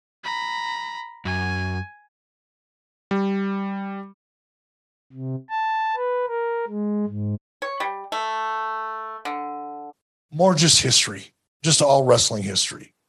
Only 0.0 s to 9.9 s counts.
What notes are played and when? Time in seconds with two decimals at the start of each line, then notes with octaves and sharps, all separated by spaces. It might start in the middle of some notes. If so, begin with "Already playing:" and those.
0.23 A#5 B5
1.25 F#2 G#5
3.11 G3
5.12 C3
5.49 A5
5.96 B4
6.28 A#4
6.68 G#3
7.06 G#2
7.62 C#5
7.80 G3
8.12 A3
9.25 D3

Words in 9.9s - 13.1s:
more just history, just all wrestling history.